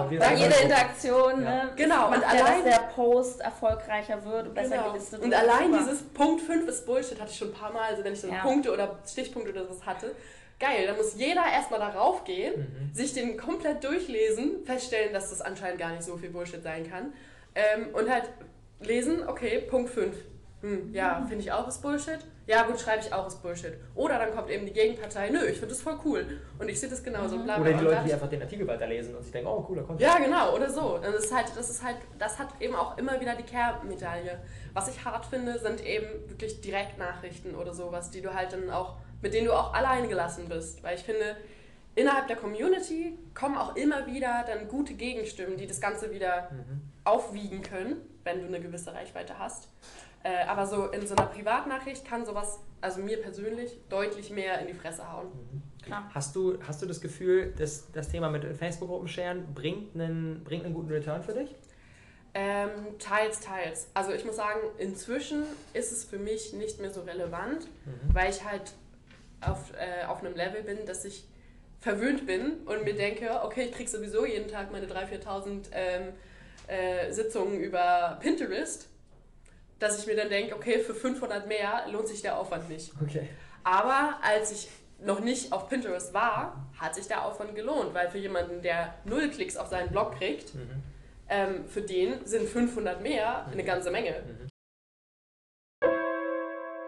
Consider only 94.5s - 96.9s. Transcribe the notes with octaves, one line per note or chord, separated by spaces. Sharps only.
E4 C5 C#5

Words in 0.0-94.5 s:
Gruppe, Bei jeder. Interaktion, Ja. ne? Genau, und allein- der Post erfolgreicher wird und besser Genau. gelistet Und wird. allein Super. dieses Punkt 5 ist Bullshit hatte ich schon ein paar Mal, also wenn ich so Ja. Punkte oder Stichpunkte oder sowas hatte. Geil, dann muss jeder erstmal darauf gehen, Mhm. sich den komplett durchlesen, feststellen, dass das anscheinend gar nicht so viel Bullshit sein kann. Ähm, und halt lesen, okay, Punkt 5. Hm, ja, Mhm. finde ich auch ist Bullshit. Ja, gut, schreibe ich auch ist Bullshit. Oder dann kommt eben die Gegenpartei, nö, ich finde das voll cool. Und ich sehe das genauso. Bla, bla, Oder die und Leute, die einfach den Artikel weiterlesen und sich denken, oh, cooler Content. ja, genau, oder so. Das ist halt, das ist halt, das hat eben auch immer wieder die Kehrmedaille. Was ich hart finde, sind eben wirklich Direktnachrichten oder sowas, die du halt dann auch, mit denen du auch alleine gelassen bist. Weil ich finde, innerhalb der Community kommen auch immer wieder dann gute Gegenstimmen, die das Ganze wieder aufwiegen können, wenn du eine gewisse Reichweite hast. Äh, aber so in so einer Privatnachricht kann sowas, also mir persönlich, deutlich mehr in die Fresse hauen. Klar. Hast du, hast du das Gefühl, dass das Thema mit Facebook-Gruppen sharen bringt einen, bringt einen guten Return für dich? Ähm, teils, teils. Also ich muss sagen, inzwischen ist es für mich nicht mehr so relevant, weil ich halt auf, äh, auf einem Level bin, dass ich verwöhnt bin und mir denke, okay, ich krieg sowieso jeden Tag meine 3.000, 4.000 ähm, äh, Sitzungen über Pinterest, dass ich mir dann denke, okay, für 500 mehr lohnt sich der Aufwand nicht. Okay. Aber als ich noch nicht auf Pinterest war, hat sich der Aufwand gelohnt, weil für jemanden, der null Klicks auf seinen Blog kriegt, ähm, für den sind 500 mehr eine ganze Menge.